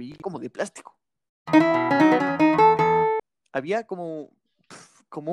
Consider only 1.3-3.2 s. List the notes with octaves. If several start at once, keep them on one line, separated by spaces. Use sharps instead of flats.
E2
D#4
E4
B2
C#4
F#3 D#4
B3
C#4
E2
D#4
E2
A4
E2 A4